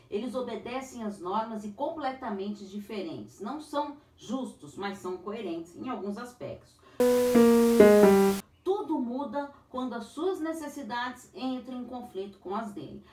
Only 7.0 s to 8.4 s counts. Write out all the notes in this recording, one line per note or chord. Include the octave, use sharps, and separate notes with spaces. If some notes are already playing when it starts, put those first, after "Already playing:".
Already playing: B3
A#3
G#3
G3